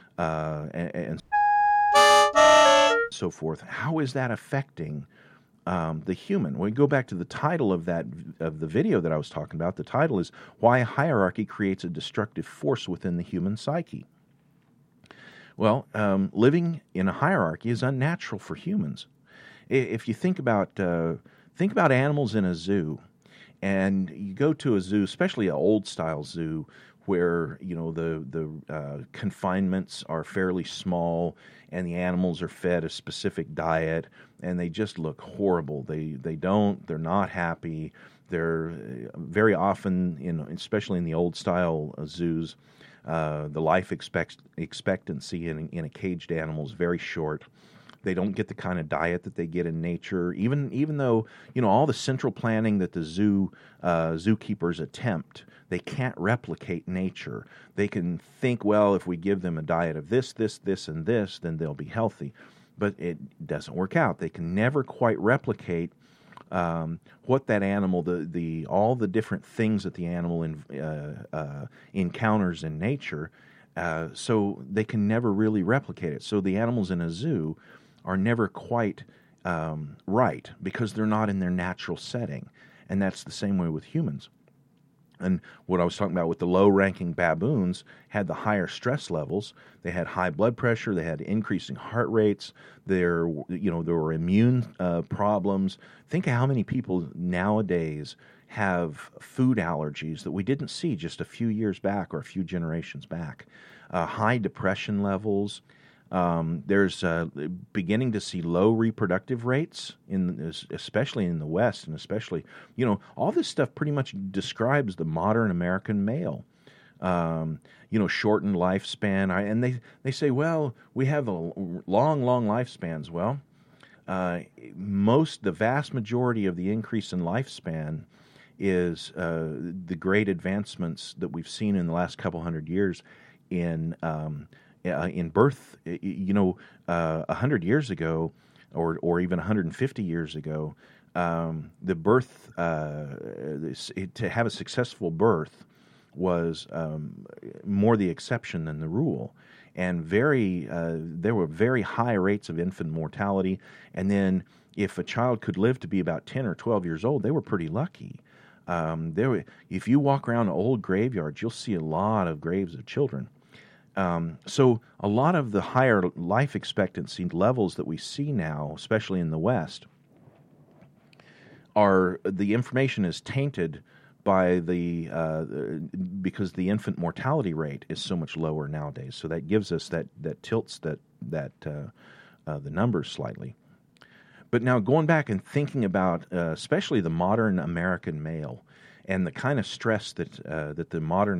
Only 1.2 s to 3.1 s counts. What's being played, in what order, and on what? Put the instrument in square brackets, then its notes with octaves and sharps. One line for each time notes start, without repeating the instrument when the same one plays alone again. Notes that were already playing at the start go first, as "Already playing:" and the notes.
[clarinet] G#5
[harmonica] G#4 D5
[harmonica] D4 E5 [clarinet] D#5
[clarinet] C#5
A#4